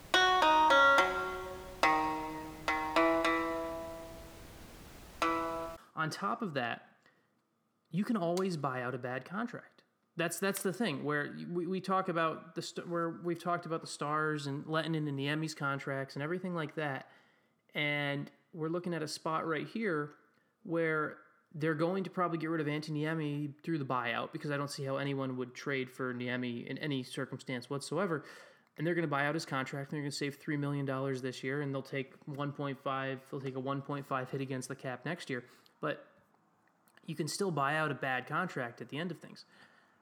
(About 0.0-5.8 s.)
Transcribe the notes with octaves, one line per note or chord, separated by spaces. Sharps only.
F#4
D#4
C#4
F#3
D#3
D#3
E3
E3
E3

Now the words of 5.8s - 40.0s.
On top of that, you can always buy out a bad contract. That's that's the thing where we, we talk about the st- where we've talked about the stars and letting in the Emmys contracts and everything like that, and we're looking at a spot right here where they're going to probably get rid of Antti Niemi through the buyout because I don't see how anyone would trade for Niemi in any circumstance whatsoever. And they're going to buy out his contract and they're going to save $3 million this year and they'll take 1.5, they'll take a 1.5 hit against the cap next year. But you can still buy out a bad contract at the end of things.